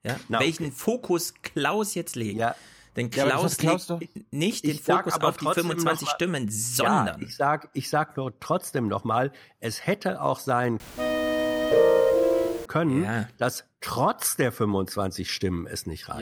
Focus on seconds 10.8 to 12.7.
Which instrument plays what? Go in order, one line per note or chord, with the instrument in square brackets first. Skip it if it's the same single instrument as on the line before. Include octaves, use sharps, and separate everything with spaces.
[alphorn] B3 [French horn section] D#4 [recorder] D#5
[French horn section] E3 [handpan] A4 A#4 D5 [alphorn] C5
[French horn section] E4 F4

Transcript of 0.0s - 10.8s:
Ja? Na, Welchen Fokus Klaus jetzt legt. Ja. Denn Ja, Klaus, hat Klaus legt nicht den Fokus auf die trotzdem 25 noch mal- Stimmen, sondern Ja, ich sag, ich sag nur trotzdem noch mal, es hätte auch sein